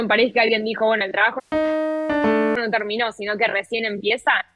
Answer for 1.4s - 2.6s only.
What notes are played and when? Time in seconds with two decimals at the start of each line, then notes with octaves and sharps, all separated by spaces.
1.52 D#4
2.09 D4
2.24 A3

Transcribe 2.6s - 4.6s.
no terminó, sino que recién empieza.